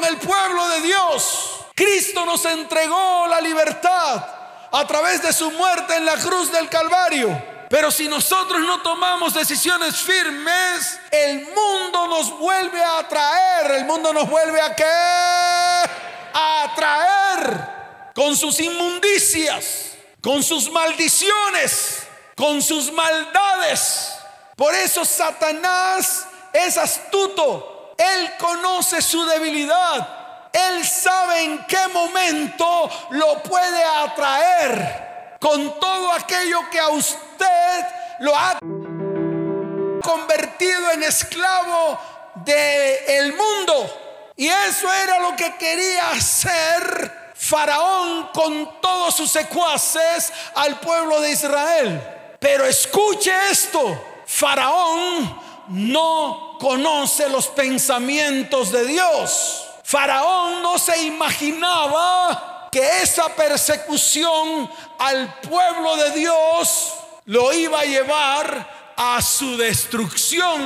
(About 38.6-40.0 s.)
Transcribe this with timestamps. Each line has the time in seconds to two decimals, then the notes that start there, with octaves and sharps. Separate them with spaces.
38.62 E3
38.69 G3
38.85 E3
38.99 G3
39.15 E3
39.31 E3
39.46 G3
39.62 G3
39.78 G3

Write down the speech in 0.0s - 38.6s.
el pueblo de Dios. Cristo nos entregó la libertad a través de su muerte en la cruz del Calvario. Pero si nosotros no tomamos decisiones firmes, el mundo nos vuelve a atraer. El mundo nos vuelve a qué? A atraer con sus inmundicias, con sus maldiciones, con sus maldades. Por eso Satanás es astuto. Él conoce su debilidad. Él sabe en qué momento lo puede atraer con todo aquello que a usted lo ha